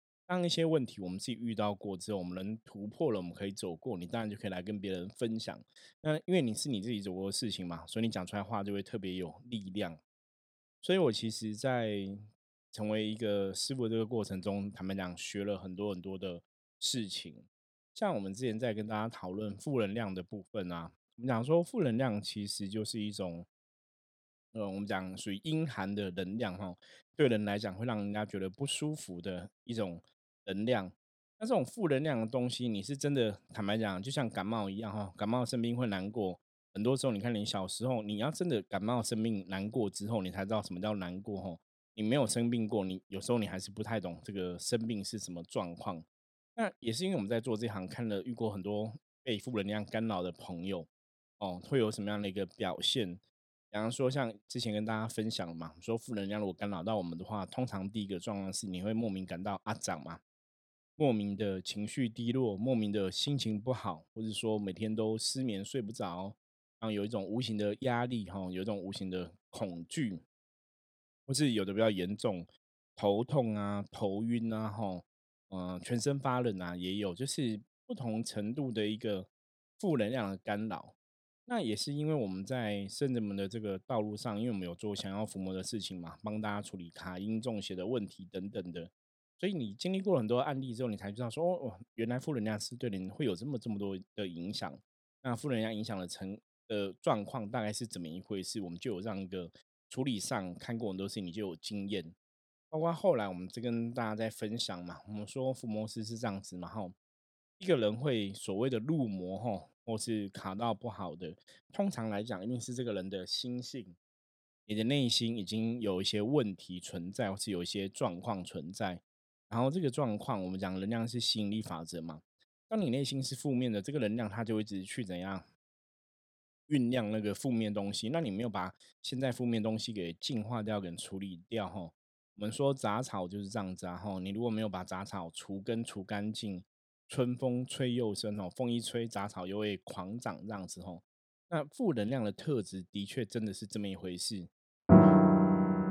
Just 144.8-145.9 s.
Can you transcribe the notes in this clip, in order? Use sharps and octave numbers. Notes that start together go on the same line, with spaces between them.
G2 D#3 F#3 E4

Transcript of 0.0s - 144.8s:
当一些问题我们自己遇到过之后，我们能突破了，我们可以走过，你当然就可以来跟别人分享。那因为你是你自己走过的事情嘛，所以你讲出来话就会特别有力量。所以我其实，在成为一个师傅这个过程中，坦白讲，学了很多很多的事情。像我们之前在跟大家讨论负能量的部分啊，我们讲说负能量其实就是一种，呃，我们讲属于阴寒的能量哈，对人来讲会让人家觉得不舒服的一种能量。那这种负能量的东西，你是真的坦白讲，就像感冒一样哈，感冒生病会难过。很多时候，你看你小时候，你要真的感冒生病难过之后，你才知道什么叫难过哈。你没有生病过，你有时候你还是不太懂这个生病是什么状况。那也是因为我们在做这行，看了遇过很多被负能量干扰的朋友，哦，会有什么样的一个表现？比方说，像之前跟大家分享嘛，说负能量如果干扰到我们的话，通常第一个状况是你会莫名感到阿长嘛，莫名的情绪低落，莫名的心情不好，或者说每天都失眠睡不着，然后有一种无形的压力哈，有一种无形的恐惧。或是有的比较严重，头痛啊、头晕啊、哈，嗯，全身发冷啊，也有，就是不同程度的一个负能量的干扰。那也是因为我们在圣人们的这个道路上，因为我们有做想要伏魔的事情嘛，帮大家处理卡因中邪的问题等等的，所以你经历过很多案例之后，你才知道说，哦，原来负能量是对人会有这么这么多的影响。那负能量影响的成的状况大概是怎么一回事？我们就有这样一个。处理上看过很多事情，你就有经验。包括后来我们在跟大家在分享嘛，我们说伏魔师是这样子嘛，哈，一个人会所谓的入魔哈，或是卡到不好的，通常来讲一定是这个人的心性，你的内心已经有一些问题存在，或是有一些状况存在。然后这个状况，我们讲能量是吸引力法则嘛，当你内心是负面的，这个能量它就会一直去怎样？酝酿那个负面东西，那你没有把现在负面东西给净化掉、给处理掉哈。我们说杂草就是这样子啊哈，你如果没有把杂草除根除干净，春风吹又生哦，风一吹杂草又会狂长这样子吼。那负能量的特质的确真的是这么一回事。